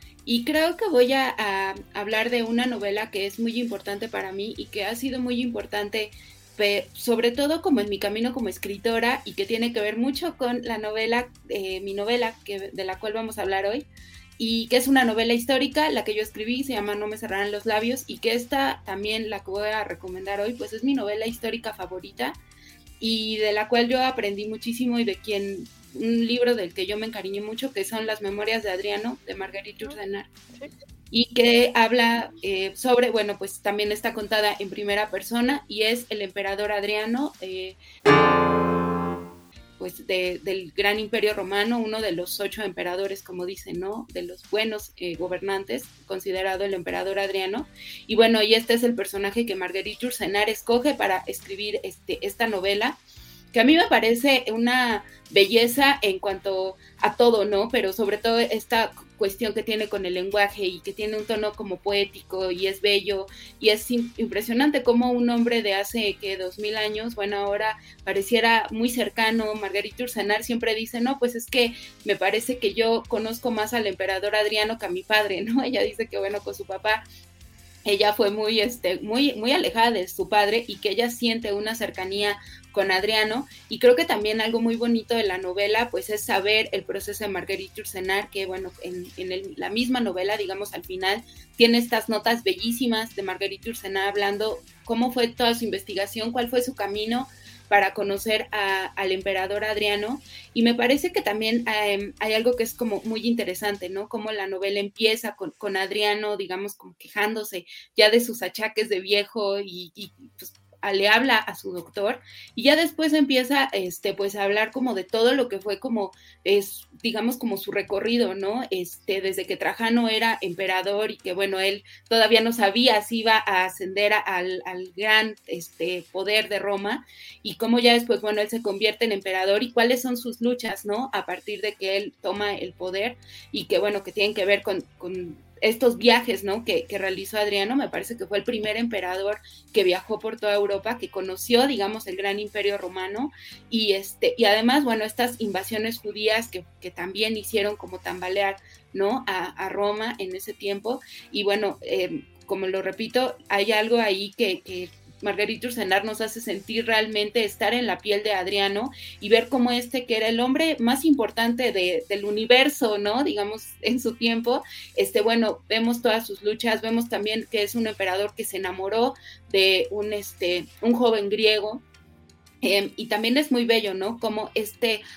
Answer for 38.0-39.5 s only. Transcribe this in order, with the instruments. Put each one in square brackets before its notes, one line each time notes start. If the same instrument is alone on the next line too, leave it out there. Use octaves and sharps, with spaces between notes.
[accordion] F2 [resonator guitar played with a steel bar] D3 F3 G#4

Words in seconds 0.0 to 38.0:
Y creo que voy a, hablar de una novela que es muy importante para mí y que ha sido muy importante sobre todo como en mi camino como escritora y que tiene que ver mucho con la novela, eh, mi novela que, de la cual vamos a hablar hoy, y que es una novela histórica, la que yo escribí, se llama No me cerrarán los labios, y que esta también la que voy a recomendar hoy, pues es mi novela histórica favorita y de la cual yo aprendí muchísimo y de quien un libro del que yo me encariñé mucho, que son Las Memorias de Adriano, de Marguerite Urdenar y que habla eh, sobre, bueno, pues también está contada en primera persona y es el emperador Adriano, eh,